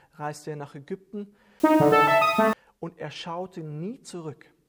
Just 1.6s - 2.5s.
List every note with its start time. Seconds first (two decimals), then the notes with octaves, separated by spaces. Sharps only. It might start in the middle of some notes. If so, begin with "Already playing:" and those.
1.63 D#4
1.80 D3
1.92 A4
2.07 E5
2.21 D#6
2.38 A3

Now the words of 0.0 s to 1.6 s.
reiste er nach Ägypten